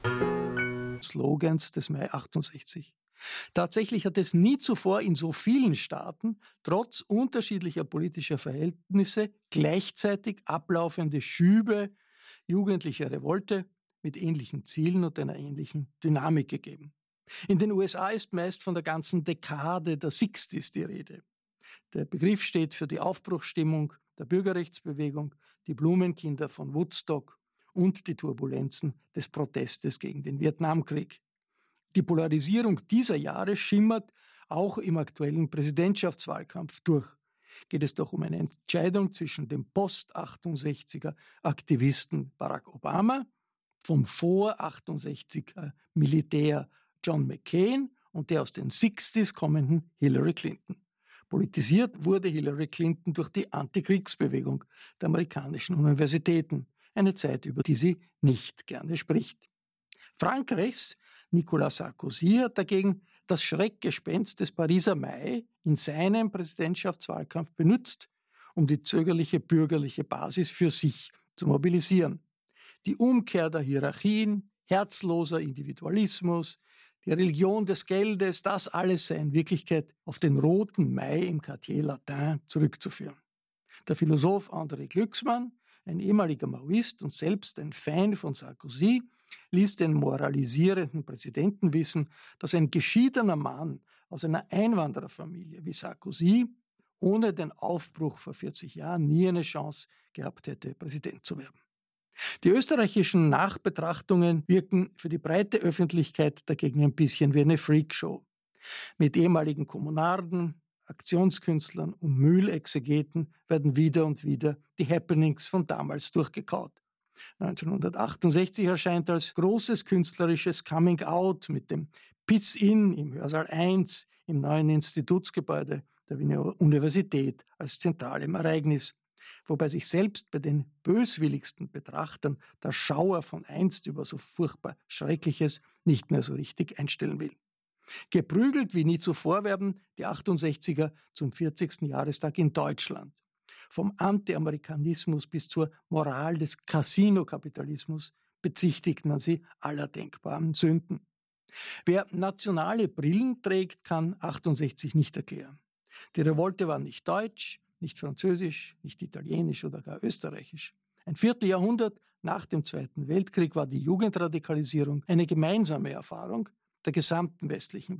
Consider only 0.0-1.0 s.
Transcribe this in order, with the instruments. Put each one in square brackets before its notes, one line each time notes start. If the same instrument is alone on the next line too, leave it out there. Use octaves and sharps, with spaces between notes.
[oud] B2 [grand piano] F6
[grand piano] F3 G#4
F#6 C#7